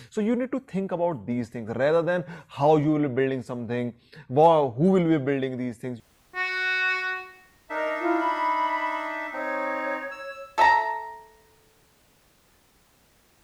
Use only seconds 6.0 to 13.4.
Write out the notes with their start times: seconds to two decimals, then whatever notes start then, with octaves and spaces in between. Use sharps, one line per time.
6.36 F#4
7.70 D4 D#4 A#4 D#5 E5
8.01 E4 F4
8.19 B5
9.33 C4 D#4 C#5
10.11 E6
10.58 A4 E5 A5 A#5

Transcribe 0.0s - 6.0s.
So you need to think about these things rather than how you will be building something who will be building these things.